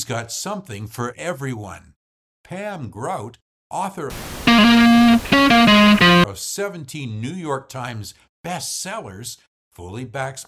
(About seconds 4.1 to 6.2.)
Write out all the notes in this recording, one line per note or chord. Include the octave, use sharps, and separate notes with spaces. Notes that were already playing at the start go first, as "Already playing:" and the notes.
A#3
G#3
A#3
C#4
A#3
G#3
F3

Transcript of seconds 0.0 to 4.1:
got something for everyone. Pam Grout, author